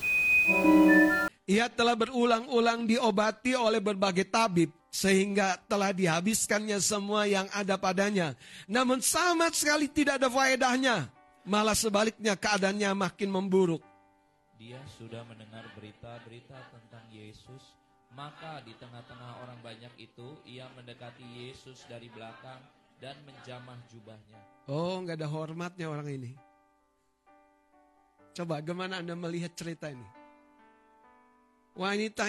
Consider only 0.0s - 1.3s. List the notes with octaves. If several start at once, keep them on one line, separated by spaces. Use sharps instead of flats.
D#7
F#3 G3 E4
D#4 B5
A6
F6